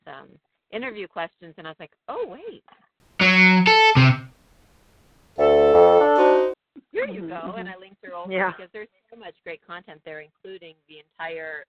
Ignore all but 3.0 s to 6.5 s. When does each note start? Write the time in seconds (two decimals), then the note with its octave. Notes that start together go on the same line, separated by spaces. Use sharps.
3.21 F#3
3.67 A4
3.97 C3
5.39 D2 A4
5.74 F2
6.00 D4
6.17 D#4 F#4 C5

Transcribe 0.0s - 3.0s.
some interview questions, and I was like, oh wait,